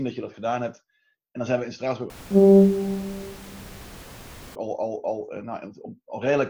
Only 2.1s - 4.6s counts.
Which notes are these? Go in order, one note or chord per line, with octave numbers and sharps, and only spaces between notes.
G3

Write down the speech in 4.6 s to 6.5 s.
al, al, al, eh, nou, al redelijk